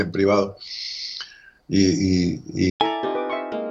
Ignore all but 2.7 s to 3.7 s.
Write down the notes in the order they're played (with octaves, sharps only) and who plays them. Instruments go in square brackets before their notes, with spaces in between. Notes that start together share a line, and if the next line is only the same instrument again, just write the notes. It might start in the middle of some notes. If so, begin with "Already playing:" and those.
[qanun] E4 D5 D6 [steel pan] A4 A#5 [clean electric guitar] G#5
[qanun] C4 D#4 F4 [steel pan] G4
[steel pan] B4 D6
E5 C6 C#6
[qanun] G#3 A#3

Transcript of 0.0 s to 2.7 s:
en privado. Y,